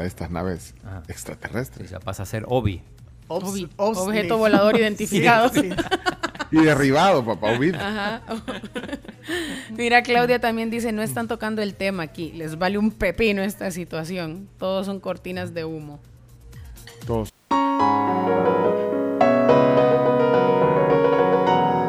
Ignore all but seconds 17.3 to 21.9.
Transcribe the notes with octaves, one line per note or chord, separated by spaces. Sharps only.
C#4 A#5 C#6
G#2 G#5 B5
F#3
A#4 C#5
A#1
B4
G#3 B4 D#5
C#4
B2 C#5 E5
C#2 B4 D#5
B3 B4 D#5
B4
B3 B4
A#4
F#3 B4
A#4
D#2 B4
A#4 C#5
C#3 A#4 C#5
B4
C#5
F#3 B4
B4
E1 F#5 A#5